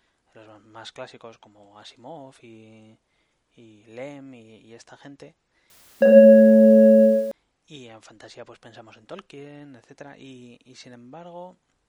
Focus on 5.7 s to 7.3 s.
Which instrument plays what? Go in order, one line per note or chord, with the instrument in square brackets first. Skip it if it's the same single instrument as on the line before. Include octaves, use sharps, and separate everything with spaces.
[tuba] A3 [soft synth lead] C#5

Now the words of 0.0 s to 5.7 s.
los más clásicos como Asimov y, y Lem y, esta gente.